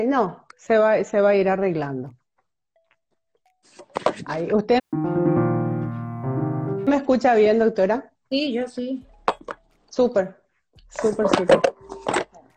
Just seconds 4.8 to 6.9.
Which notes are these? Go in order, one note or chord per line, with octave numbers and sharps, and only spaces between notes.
D#3
F3
F3
D#3
A#2
C3
D#3
G3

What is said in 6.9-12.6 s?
me escucha bien, doctora? Sí, yo sí. Súper, súper, súper.